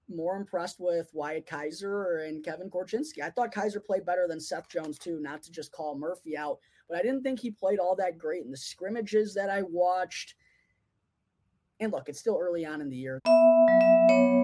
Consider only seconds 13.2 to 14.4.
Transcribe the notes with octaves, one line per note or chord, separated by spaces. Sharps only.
B3 E5
F#3
E5
B3 C#5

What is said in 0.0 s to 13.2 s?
more impressed with Wyatt Kaiser and Kevin Korchinski. I thought Kaiser played better than Seth Jones, too, not to just call Murphy out, but I didn't think he played all that great in the scrimmages that I watched. And look, it's still early on in the year.